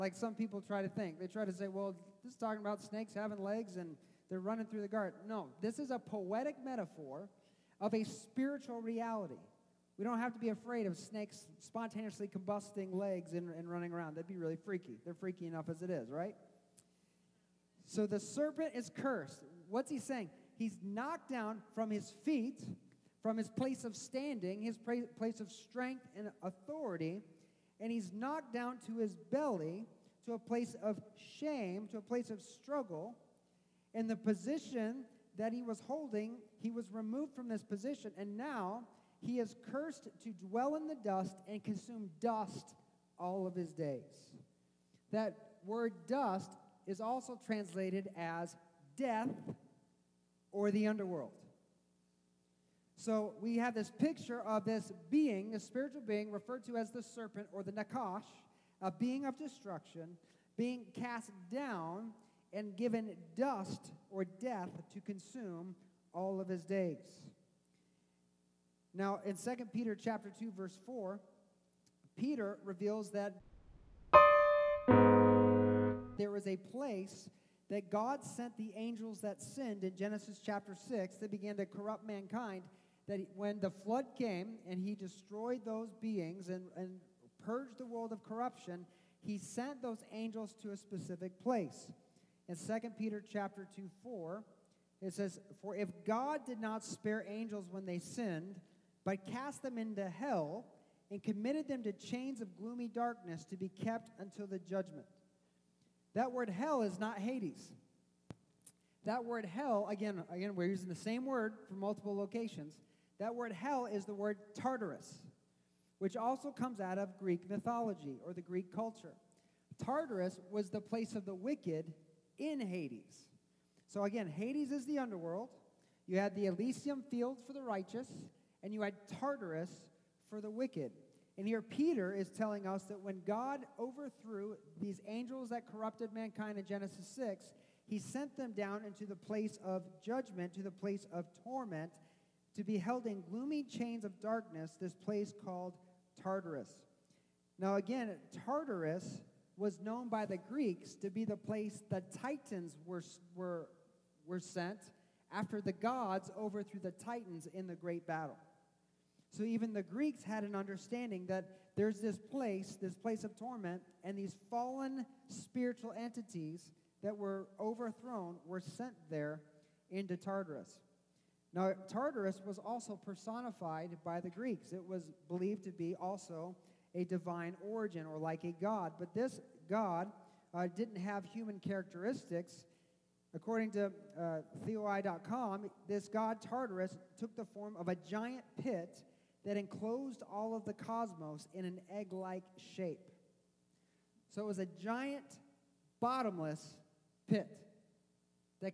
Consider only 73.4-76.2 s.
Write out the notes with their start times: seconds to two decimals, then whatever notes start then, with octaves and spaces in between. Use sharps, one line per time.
74.13 D5 C6 D#6
74.88 G#2 B3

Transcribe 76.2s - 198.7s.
there was a place that God sent the angels that sinned in Genesis chapter 6 that began to corrupt mankind that when the flood came and he destroyed those beings and, and purged the world of corruption, he sent those angels to a specific place. In 2 Peter chapter 2, 4, it says, For if God did not spare angels when they sinned, but cast them into hell and committed them to chains of gloomy darkness to be kept until the judgment. That word hell is not Hades. That word hell, again, again, we're using the same word for multiple locations. That word hell is the word Tartarus, which also comes out of Greek mythology or the Greek culture. Tartarus was the place of the wicked in Hades. So again, Hades is the underworld. You had the Elysium fields for the righteous, and you had Tartarus for the wicked. And here Peter is telling us that when God overthrew these angels that corrupted mankind in Genesis 6, he sent them down into the place of judgment, to the place of torment, to be held in gloomy chains of darkness, this place called Tartarus. Now, again, Tartarus was known by the Greeks to be the place the Titans were, were, were sent after the gods overthrew the Titans in the great battle. So even the Greeks had an understanding that there's this place, this place of torment, and these fallen spiritual entities that were overthrown were sent there into Tartarus. Now, Tartarus was also personified by the Greeks. It was believed to be also a divine origin or like a god. But this god uh, didn't have human characteristics. According to uh, theoi.com, this god Tartarus took the form of a giant pit that enclosed all of the cosmos in an egg like shape. So it was a giant, bottomless pit that